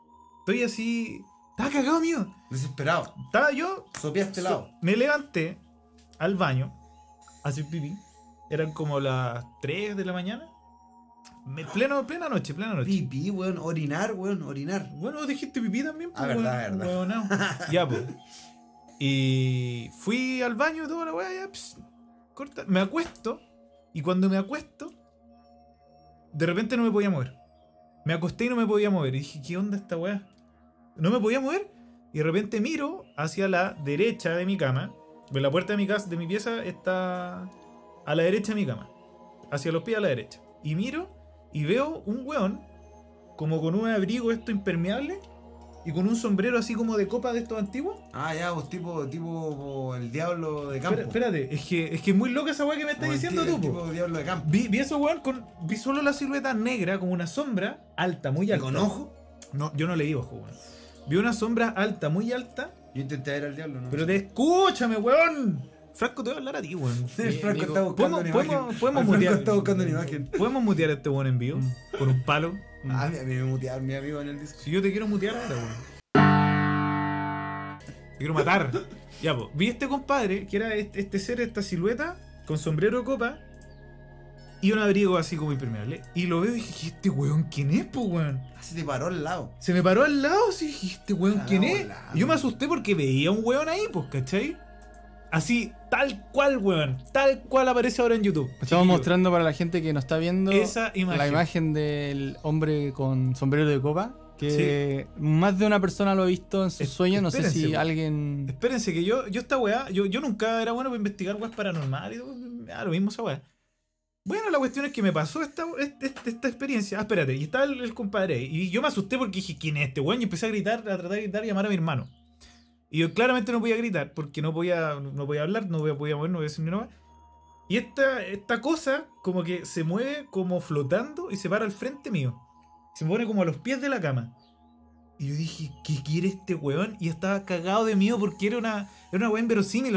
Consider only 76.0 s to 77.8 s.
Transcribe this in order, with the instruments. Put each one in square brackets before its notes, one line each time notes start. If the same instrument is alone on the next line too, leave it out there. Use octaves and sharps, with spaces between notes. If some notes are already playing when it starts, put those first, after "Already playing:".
[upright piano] G2 D3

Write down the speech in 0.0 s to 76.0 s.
Estoy así. Estaba cagado mío. Desesperado. Estaba yo. Sopiaste este lado. Me levanté al baño a hacer pipí. Eran como las 3 de la mañana. Me- pleno, plena noche, plena noche. Pipí, weón. Orinar, weón. Orinar. Bueno, dijiste pipí también, Ah, verdad, weón, verdad. weonao. ya, pues. Y fui al baño y toda la weá, ya, ps, Me acuesto. Y cuando me acuesto, de repente no me podía mover. Me acosté y no me podía mover. Y dije, ¿qué onda esta weá? No me podía mover. Y de repente miro hacia la derecha de mi cama. La puerta de mi casa, de mi pieza, está a la derecha de mi cama. Hacia los pies a la derecha. Y miro y veo un weón como con un abrigo esto impermeable y con un sombrero así como de copa de estos antiguos. Ah, ya, vos tipo, tipo el diablo de campo. Espera- espérate, es que, es que es muy loca esa weá que me estás diciendo tú, tipo de diablo de campo. Vi, vi eso, weón, con, vi solo la silueta negra, como una sombra alta, muy ¿Y alta. con ojo? No, yo no leí ojo, weón. Vi una sombra alta, muy alta, Yo intenté ver al diablo, ¿no? Pero te escúchame, weón. Franco, te voy a hablar a ti, weón. El Franco está buscando ¿podemos- una podemos- imagen. podemos Franco mutear? está buscando una imagen. ¿Podemos mutear a este weón en vivo? Con un palo. Ah, a mí, me mutearon mi amigo en el disco. Si yo te quiero mutear ahora, weón.